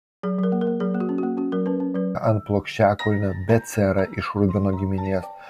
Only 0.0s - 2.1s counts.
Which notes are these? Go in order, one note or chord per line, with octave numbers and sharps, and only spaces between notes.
F#3 G#4
F#3 A#4
A#3
A#4
A#3
F#3 G#4
A#3
F#4
C#4
F#4
A#3
C#4 F#4
F#3 A#4
C#4 B4
C#4
F#3 B4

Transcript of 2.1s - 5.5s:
ant plokščiakalnio Becerą iš Rubino giminės,